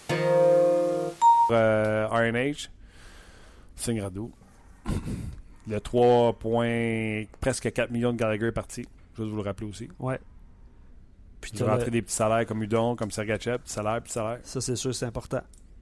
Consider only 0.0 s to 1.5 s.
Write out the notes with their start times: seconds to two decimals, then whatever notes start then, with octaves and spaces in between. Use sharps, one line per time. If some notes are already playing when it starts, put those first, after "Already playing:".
0.09 D#3 F3
1.22 A#5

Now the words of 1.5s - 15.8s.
euh, RNH. Signe Radou. Le 3 points, presque 4 millions de Gallagher est parti. Juste vous le rappeler aussi. Ouais. Puis a rentré des petits salaires comme Udon, comme Sergachev, petit salaire, petit salaire. Ça, c'est sûr, c'est important.